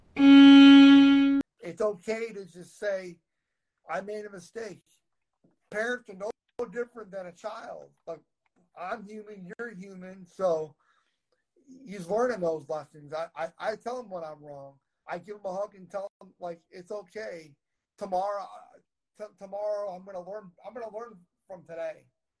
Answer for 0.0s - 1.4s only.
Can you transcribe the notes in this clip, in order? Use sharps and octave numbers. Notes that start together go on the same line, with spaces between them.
C#4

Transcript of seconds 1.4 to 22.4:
It's okay to just say, I made a mistake. Parents are no different than a child. Like, I'm human, you're human. So he's learning those lessons. I, I, I tell him when I'm wrong. I give him a hug and tell him, like, it's okay. Tomorrow, uh, t- tomorrow I'm going to learn. I'm going to learn from today.